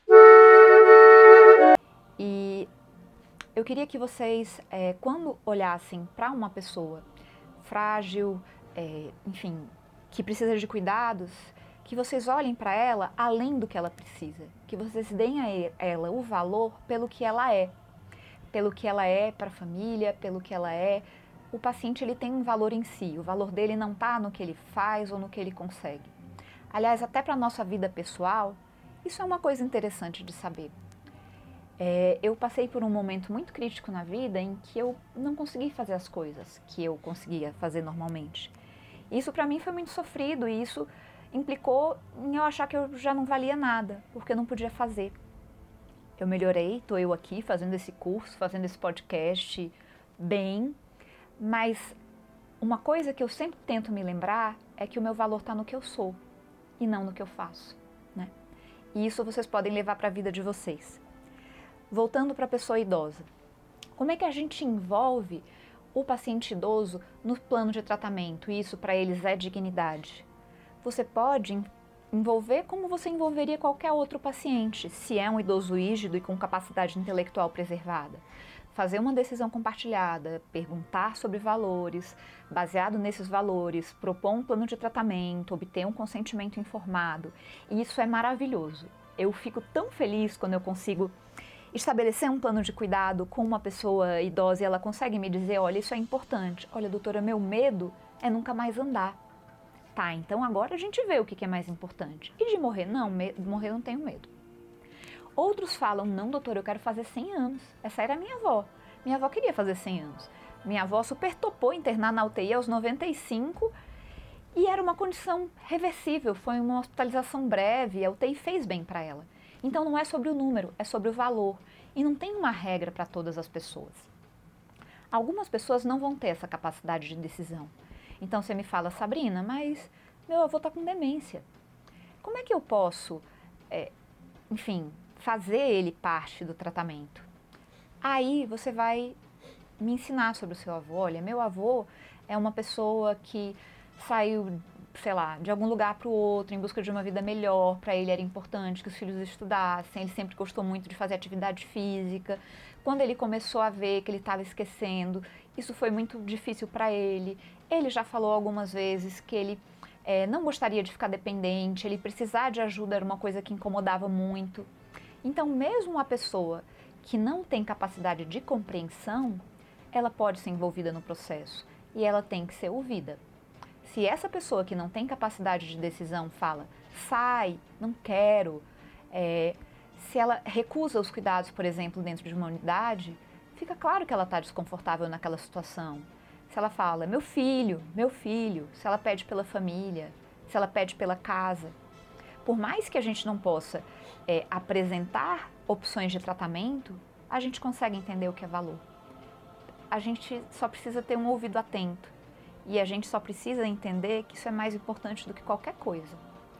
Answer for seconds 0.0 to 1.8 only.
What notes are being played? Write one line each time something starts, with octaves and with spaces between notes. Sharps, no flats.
F#4 A4 D#5
F#4 A4 D#5
D#4 F#4 C#5 F#5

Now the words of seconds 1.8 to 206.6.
E eu queria que vocês, é, quando olhassem para uma pessoa frágil, é, enfim, que precisa de cuidados, que vocês olhem para ela além do que ela precisa, que vocês deem a ela o valor pelo que ela é, pelo que ela é para a família, pelo que ela é. O paciente ele tem um valor em si, o valor dele não está no que ele faz ou no que ele consegue. Aliás, até para a nossa vida pessoal, isso é uma coisa interessante de saber. É, eu passei por um momento muito crítico na vida em que eu não consegui fazer as coisas que eu conseguia fazer normalmente. Isso para mim foi muito sofrido e isso implicou em eu achar que eu já não valia nada, porque eu não podia fazer. Eu melhorei, estou eu aqui fazendo esse curso, fazendo esse podcast bem, mas uma coisa que eu sempre tento me lembrar é que o meu valor está no que eu sou e não no que eu faço, né? E isso vocês podem levar para a vida de vocês. Voltando para a pessoa idosa, como é que a gente envolve o paciente idoso no plano de tratamento? Isso para eles é dignidade. Você pode envolver como você envolveria qualquer outro paciente, se é um idoso rígido e com capacidade intelectual preservada. Fazer uma decisão compartilhada, perguntar sobre valores, baseado nesses valores, propor um plano de tratamento, obter um consentimento informado. E isso é maravilhoso. Eu fico tão feliz quando eu consigo estabelecer um plano de cuidado com uma pessoa idosa e ela consegue me dizer, olha, isso é importante. Olha, doutora, meu medo é nunca mais andar. Tá, então agora a gente vê o que é mais importante. E de morrer? Não, morrer não tenho medo. Outros falam: não, doutor, eu quero fazer 100 anos. Essa era minha avó. Minha avó queria fazer 100 anos. Minha avó super topou internar na UTI aos 95 e era uma condição reversível, foi uma hospitalização breve, a UTI fez bem para ela. Então não é sobre o número, é sobre o valor. E não tem uma regra para todas as pessoas. Algumas pessoas não vão ter essa capacidade de decisão. Então você me fala, Sabrina, mas meu avô está com demência. Como é que eu posso, é, enfim, fazer ele parte do tratamento? Aí você vai me ensinar sobre o seu avô. Olha, meu avô é uma pessoa que saiu, sei lá, de algum lugar para o outro em busca de uma vida melhor. Para ele era importante que os filhos estudassem. Ele sempre gostou muito de fazer atividade física. Quando ele começou a ver que ele estava esquecendo, isso foi muito difícil para ele. Ele já falou algumas vezes que ele é, não gostaria de ficar dependente, ele precisar de ajuda era uma coisa que incomodava muito. Então, mesmo uma pessoa que não tem capacidade de compreensão, ela pode ser envolvida no processo e ela tem que ser ouvida. Se essa pessoa que não tem capacidade de decisão fala, sai, não quero, é, se ela recusa os cuidados, por exemplo, dentro de uma unidade, fica claro que ela está desconfortável naquela situação. Se ela fala, meu filho, meu filho, se ela pede pela família, se ela pede pela casa. Por mais que a gente não possa é, apresentar opções de tratamento, a gente consegue entender o que é valor. A gente só precisa ter um ouvido atento e a gente só precisa entender que isso é mais importante do que qualquer coisa.